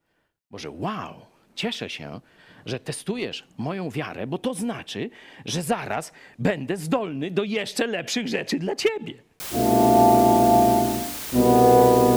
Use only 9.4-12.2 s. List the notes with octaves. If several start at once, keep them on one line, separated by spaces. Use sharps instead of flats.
C2 B2 A3 D4 F4
C2 B2 B3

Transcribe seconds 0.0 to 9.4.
Boże, wow, cieszę się, że testujesz moją wiarę, bo to znaczy, że zaraz będę zdolny do jeszcze lepszych rzeczy dla Ciebie.